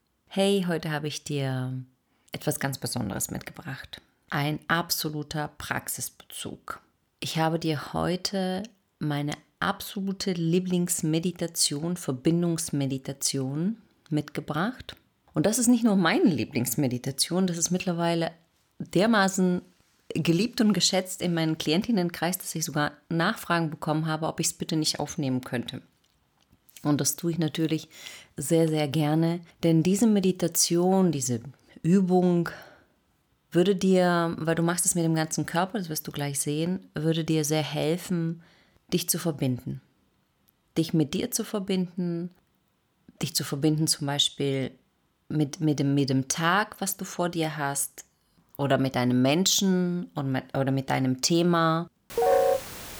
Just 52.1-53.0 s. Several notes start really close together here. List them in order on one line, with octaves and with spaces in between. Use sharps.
A#4 F#5 C#5 C5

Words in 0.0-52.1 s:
Hey, heute habe ich dir etwas ganz Besonderes mitgebracht. Ein absoluter Praxisbezug. Ich habe dir heute meine absolute Lieblingsmeditation, Verbindungsmeditation mitgebracht. Und das ist nicht nur meine Lieblingsmeditation, das ist mittlerweile dermaßen geliebt und geschätzt in meinem Klientinnenkreis, dass ich sogar Nachfragen bekommen habe, ob ich es bitte nicht aufnehmen könnte. Und das tue ich natürlich sehr, sehr gerne, denn diese Meditation, diese Übung würde dir, weil du machst es mit dem ganzen Körper, das wirst du gleich sehen, würde dir sehr helfen, dich zu verbinden. Dich mit dir zu verbinden, dich zu verbinden zum Beispiel mit, mit, dem, mit dem Tag, was du vor dir hast, oder mit einem Menschen oder mit deinem Thema